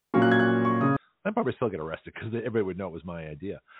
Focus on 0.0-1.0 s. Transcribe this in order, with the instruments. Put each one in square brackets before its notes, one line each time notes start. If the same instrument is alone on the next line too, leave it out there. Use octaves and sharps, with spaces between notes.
[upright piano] A#2 F#3 A#3 C#4 C#6
F#6
G#6
F#6
C#6
C#3 D#6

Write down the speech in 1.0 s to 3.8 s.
I'd probably still get arrested because everybody would know it was my idea.